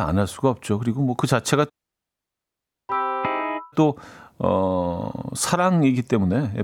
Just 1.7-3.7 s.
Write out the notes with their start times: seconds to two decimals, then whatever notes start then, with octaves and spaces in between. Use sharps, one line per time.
2.89 C4 G4 B5 E6
3.25 D#4 E4 G#4